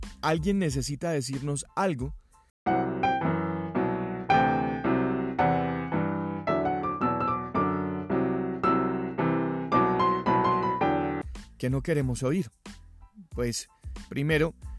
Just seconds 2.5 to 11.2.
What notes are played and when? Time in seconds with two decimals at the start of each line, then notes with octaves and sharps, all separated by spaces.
2.66 C2 C3 F#3 F#5
3.03 G5
3.21 F#2 E3
3.75 C2 B2 F#3
4.29 D2 C3 E3 G5
4.84 C2 C3 F#3
5.39 E2 C3 E3 F#5
5.92 G2 E3
6.47 E2 D3 F#3 E5
6.65 F#5
6.83 D6
7.01 E2 B2 F#3 E6
7.21 E6
7.28 D6
7.54 F#2 D3 F#3 D6
8.10 C2 C3 F#3
8.64 C2 C3 F#3 E6
9.18 C2 C3 E3
9.72 C2 B2 F#3 D6
9.99 C6
10.26 C2 B2 F#3 B5
10.44 C6
10.63 B5
10.81 E2 D3 F#3 G5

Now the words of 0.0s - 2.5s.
alguien necesita decirnos algo